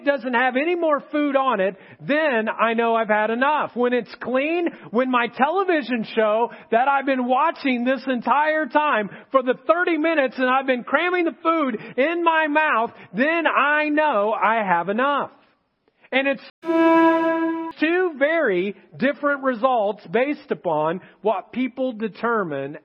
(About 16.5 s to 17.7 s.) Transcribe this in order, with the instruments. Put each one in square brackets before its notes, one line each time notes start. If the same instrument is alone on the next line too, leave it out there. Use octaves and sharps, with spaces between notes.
[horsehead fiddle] E4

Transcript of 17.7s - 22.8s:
two very different results based upon what people determine